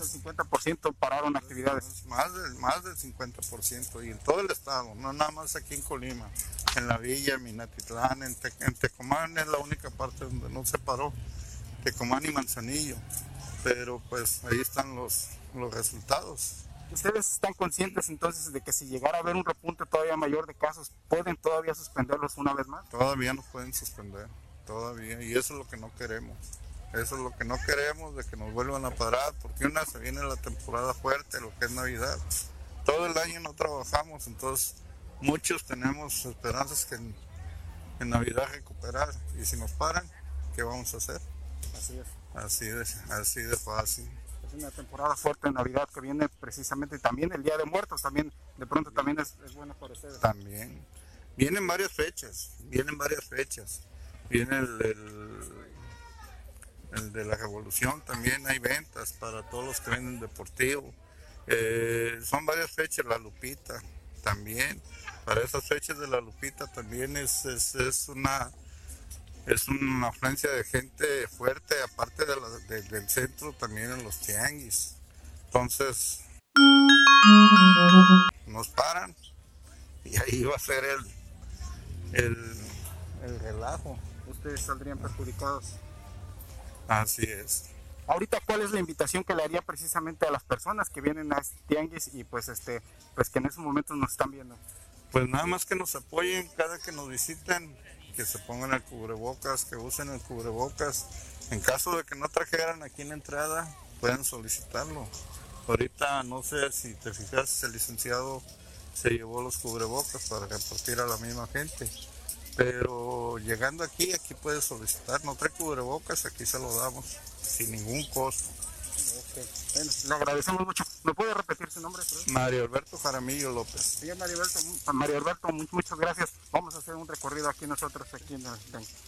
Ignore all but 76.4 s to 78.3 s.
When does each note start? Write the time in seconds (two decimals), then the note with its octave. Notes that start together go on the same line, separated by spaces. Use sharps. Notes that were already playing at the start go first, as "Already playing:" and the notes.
76.56 C#4 F6
76.89 G#6
77.07 C#6
77.23 G#3 D#6
77.49 G#3
77.56 F#3 F6
77.73 F3
77.89 F#3 G#6
78.07 F#3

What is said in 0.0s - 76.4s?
más. del 50% pararon actividades. Es más del, más del 50% y en todo el estado, no nada más aquí en Colima, en la villa, en Minatitlán, en, Te- en Tecomán es la única parte donde no se paró, Tecomán y Manzanillo, pero pues ahí están los, los resultados. ¿Ustedes están conscientes entonces de que si llegara a haber un repunte todavía mayor de casos, pueden todavía suspenderlos una vez más? Todavía nos pueden suspender, todavía, y eso es lo que no queremos. Eso es lo que no queremos, de que nos vuelvan a parar, porque una se viene la temporada fuerte, lo que es Navidad. Todo el año no trabajamos, entonces muchos tenemos esperanzas que en, en Navidad recuperar. Y si nos paran, ¿qué vamos a hacer? Así es. Así de, así de fácil. Una temporada fuerte de Navidad que viene precisamente también el Día de Muertos, también de pronto también es, es bueno para ustedes. También. Vienen varias fechas, vienen varias fechas. Viene el, el, el de la revolución, también hay ventas para todos los que venden deportivo. Eh, son varias fechas, la Lupita también. Para esas fechas de la Lupita también es, es, es una es una afluencia de gente fuerte, aparte de la- de- del centro, también en los tianguis. Entonces